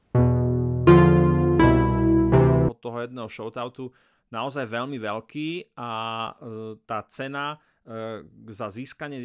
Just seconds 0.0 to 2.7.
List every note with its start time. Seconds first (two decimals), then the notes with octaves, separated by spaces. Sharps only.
0.15 E2 B2
0.87 E2 D3 F3 F4
1.59 C2 B2 E4
2.32 D2 C3 E3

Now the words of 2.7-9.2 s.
toho jedného shoutoutu naozaj veľmi veľký a e, tá cena za získanie